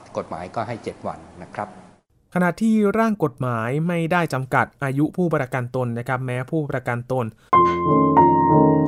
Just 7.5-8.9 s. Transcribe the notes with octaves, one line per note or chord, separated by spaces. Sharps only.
F2 C6
D#3 A3 C#4
F2 A#5
D#3 A3 C#4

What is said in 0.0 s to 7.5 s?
กฎหมายก็ให้ 7 วันนะครับ ขณะที่ร่างกฎหมายไม่ได้จำกัดอายุผู้ประกันตนนะครับ แม้ผู้ประกันตน